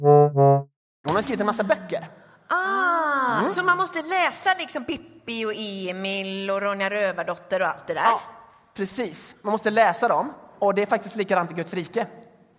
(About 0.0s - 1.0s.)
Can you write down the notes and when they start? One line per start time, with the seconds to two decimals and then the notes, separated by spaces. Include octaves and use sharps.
0.02 D3
0.33 C#3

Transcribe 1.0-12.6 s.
Hon har skrivit en massa böcker. Ah, Mm. Så man måste läsa liksom Pippi och Emil och Ronja Rövardotter och allt det där? Precis, man måste läsa dem. Och det är faktiskt likadant i Guds rike.